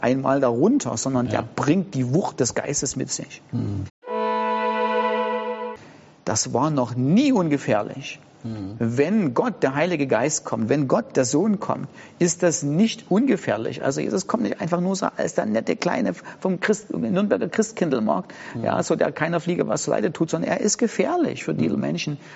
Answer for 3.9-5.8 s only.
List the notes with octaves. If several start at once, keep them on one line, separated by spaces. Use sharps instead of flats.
A3 B4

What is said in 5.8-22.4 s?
Das war noch nie ungefährlich. Wenn Gott, der Heilige Geist kommt, wenn Gott, der Sohn kommt, ist das nicht ungefährlich. Also Jesus kommt nicht einfach nur so als der nette Kleine vom Christ, Nürnberger Christkindlmarkt, ja, so der keiner Fliege was leide tut, sondern er ist gefährlich für die Menschen,